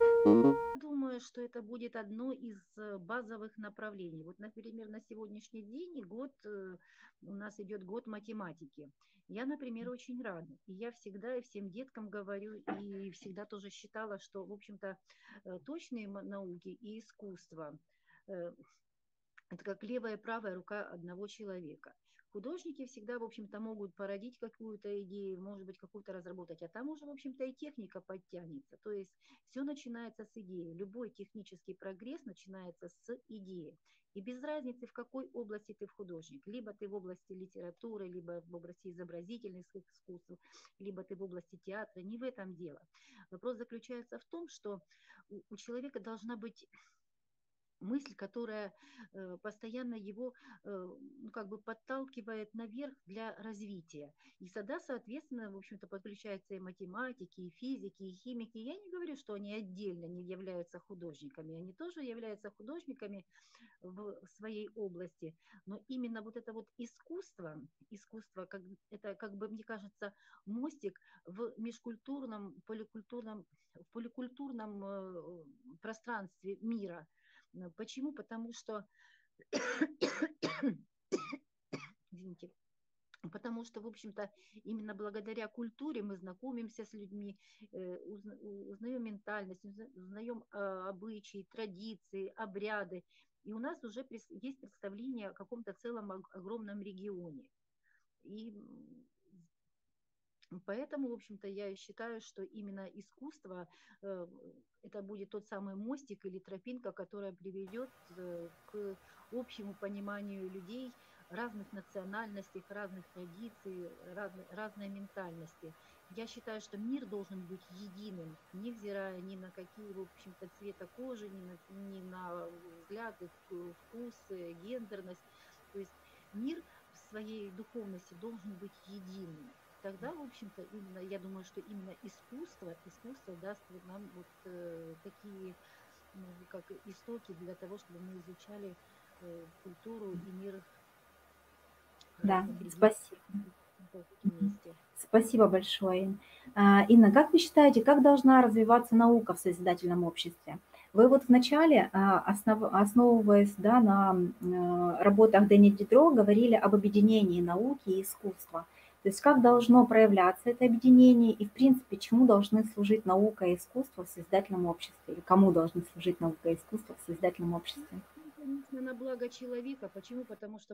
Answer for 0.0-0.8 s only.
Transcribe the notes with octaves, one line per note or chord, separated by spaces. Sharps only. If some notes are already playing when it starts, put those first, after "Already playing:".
Already playing: A#4
G#2
A#2
C#3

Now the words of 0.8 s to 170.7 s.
думаю, что это будет одно из э, базовых направлений. Вот, например, на сегодняшний день год, э, у нас идет год математики. Я, например, очень рада. И я всегда и всем деткам говорю, и всегда тоже считала, что, в общем-то, э, точные науки и искусство это как левая и правая рука одного человека. Художники всегда, в общем-то, могут породить какую-то идею, может быть, какую-то разработать, а там уже, в общем-то, и техника подтянется. То есть все начинается с идеи. Любой технический прогресс начинается с идеи. И без разницы, в какой области ты в художник. Либо ты в области литературы, либо в области изобразительных искусств, либо ты в области театра. Не в этом дело. Вопрос заключается в том, что у человека должна быть мысль, которая э, постоянно его э, ну, как бы подталкивает наверх для развития. И сюда, соответственно, в общем-то, подключаются и математики, и физики, и химики. Я не говорю, что они отдельно не являются художниками, они тоже являются художниками в своей области, но именно вот это вот искусство, искусство, как, это, как бы, мне кажется, мостик в межкультурном, поликультурном, в поликультурном э, пространстве мира– Почему? Потому что, извините, Потому что, в общем-то, именно благодаря культуре мы знакомимся с людьми, э, узнаем ментальность, узнаем а, обычаи, традиции, обряды. И у нас уже есть представление о каком-то целом огромном регионе. И Поэтому, в общем-то, я считаю, что именно искусство э, это будет тот самый мостик или тропинка, которая приведет э, к общему пониманию людей разных национальностей, разных традиций, разной, разной ментальности. Я считаю, что мир должен быть единым, невзирая ни на какие, в общем-то, цвета кожи, ни на, ни на взгляды, вкусы, гендерность. То есть мир в своей духовности должен быть единым тогда, в общем-то, именно, я думаю, что именно искусство, искусство даст нам вот э, такие, ну, как истоки для того, чтобы мы изучали э, культуру и мир. Да, спасибо. Спасибо большое. А, Инна, как вы считаете, как должна развиваться наука в созидательном обществе? Вы вот вначале, а, основ, основываясь да, на э, работах Дэни Дидро, говорили об объединении науки и искусства– то есть как должно проявляться это объединение и, в принципе, чему должны служить наука и искусство в созидательном обществе, или кому должны служить наука и искусство в созидательном обществе? Конечно, на благо человека. Почему? Потому что